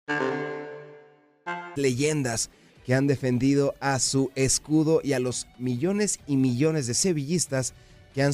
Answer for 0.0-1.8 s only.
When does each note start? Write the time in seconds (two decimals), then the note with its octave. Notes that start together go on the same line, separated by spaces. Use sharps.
0.08 D3
0.19 C3
0.31 D3
1.47 F3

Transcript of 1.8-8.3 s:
leyendas que han defendido a su escudo y a los millones y millones de sevillistas que han